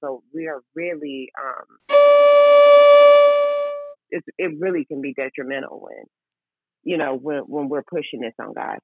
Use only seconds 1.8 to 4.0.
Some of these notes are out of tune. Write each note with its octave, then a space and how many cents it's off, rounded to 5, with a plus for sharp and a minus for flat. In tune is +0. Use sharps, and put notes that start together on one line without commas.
D5 -25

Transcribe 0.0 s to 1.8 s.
So we are really um,